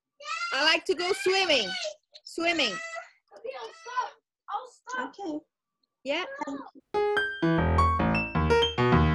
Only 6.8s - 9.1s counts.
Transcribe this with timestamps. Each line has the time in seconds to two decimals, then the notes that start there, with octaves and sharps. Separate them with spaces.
6.94 G#4
7.17 G6
7.42 E3
7.58 E1
7.78 C#6
7.99 A1
8.15 E7
8.35 D#2
8.50 A#4
8.62 G7
8.78 B2
8.92 D#2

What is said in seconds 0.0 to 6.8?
I like to go swimming. Swimming. Okay. Yeah.